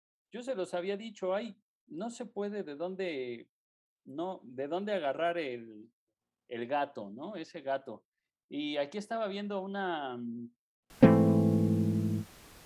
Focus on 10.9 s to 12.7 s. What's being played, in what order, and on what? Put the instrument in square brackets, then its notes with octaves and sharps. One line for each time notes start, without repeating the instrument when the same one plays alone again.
[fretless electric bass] G#2 E3 A3 C4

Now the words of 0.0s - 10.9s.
Yo se los había dicho, hay no se puede de dónde, no, de dónde agarrar el, gato, ¿no? Ese gato. Y aquí estaba viendo una, mm,